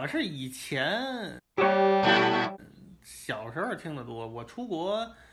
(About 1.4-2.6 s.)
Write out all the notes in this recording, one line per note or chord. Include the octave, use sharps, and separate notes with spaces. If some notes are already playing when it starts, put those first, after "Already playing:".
G3 G4 C#5
A#2 A3 E4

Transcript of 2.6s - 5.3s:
小时候听的多，我出国，